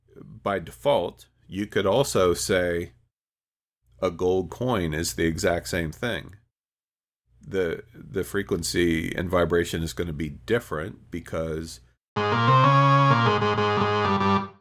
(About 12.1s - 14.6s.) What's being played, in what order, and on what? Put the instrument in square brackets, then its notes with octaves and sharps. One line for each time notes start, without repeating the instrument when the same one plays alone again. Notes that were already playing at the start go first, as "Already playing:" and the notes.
[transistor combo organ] G#2
A#2
C3
C#3
A#2
G#2
G#2
G#2
G2
G#2
G2
G2